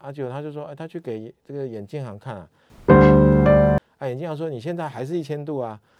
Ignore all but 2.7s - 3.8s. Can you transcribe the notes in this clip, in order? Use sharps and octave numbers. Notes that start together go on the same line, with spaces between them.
D2 D3 G3 C5
D5